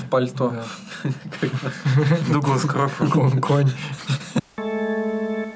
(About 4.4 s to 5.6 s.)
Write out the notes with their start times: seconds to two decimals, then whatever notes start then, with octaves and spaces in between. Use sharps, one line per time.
4.58 G#3 A3 A4